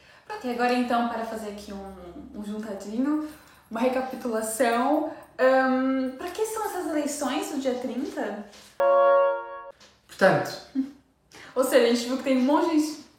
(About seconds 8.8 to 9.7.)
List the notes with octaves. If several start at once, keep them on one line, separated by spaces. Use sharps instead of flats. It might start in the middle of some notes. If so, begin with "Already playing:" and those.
Already playing: A#3 F4 A#4 C#5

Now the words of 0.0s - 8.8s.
Pronto, e agora então, para fazer aqui um, um juntadinho, uma recapitulação. Um, para que são essas eleições do dia 30?